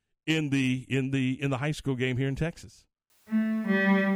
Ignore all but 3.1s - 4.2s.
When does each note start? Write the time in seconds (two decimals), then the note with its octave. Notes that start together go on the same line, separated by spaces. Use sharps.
3.28 A3
3.66 G3